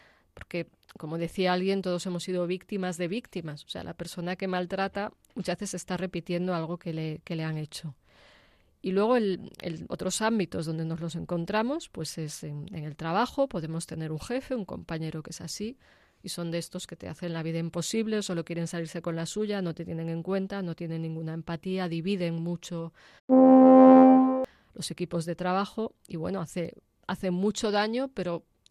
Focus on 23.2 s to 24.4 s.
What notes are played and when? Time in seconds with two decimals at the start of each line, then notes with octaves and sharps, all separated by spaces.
23.31 C4